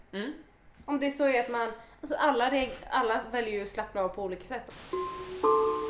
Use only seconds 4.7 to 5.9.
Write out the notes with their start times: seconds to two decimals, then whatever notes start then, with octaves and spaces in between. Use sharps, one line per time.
4.93 F#4
5.43 D#4 A4 C6 D6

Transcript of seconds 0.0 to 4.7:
Mm. Om det så är att man, alltså alla, reg- alla väljer ju att slappna av på olika sätt.